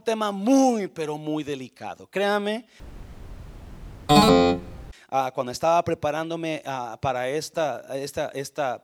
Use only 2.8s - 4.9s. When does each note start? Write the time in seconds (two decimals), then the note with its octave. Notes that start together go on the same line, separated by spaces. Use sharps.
4.10 D3
4.16 G#3
4.22 A3
4.28 F2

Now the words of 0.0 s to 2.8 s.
tema muy, pero muy delicado. Créame,